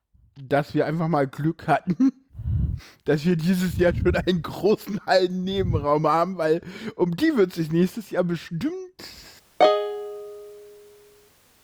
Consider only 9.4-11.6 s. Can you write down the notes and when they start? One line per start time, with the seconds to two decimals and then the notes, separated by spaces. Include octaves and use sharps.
9.61 G#4 D#5 F#5